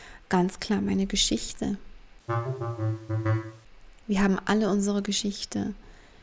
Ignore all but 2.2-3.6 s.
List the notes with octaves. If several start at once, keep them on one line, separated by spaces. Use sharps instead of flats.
A#2
C3
A#2
A2
A2
A2